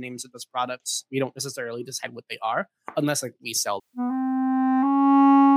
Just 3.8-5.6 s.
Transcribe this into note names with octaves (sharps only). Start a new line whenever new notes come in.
B3
C4
C#4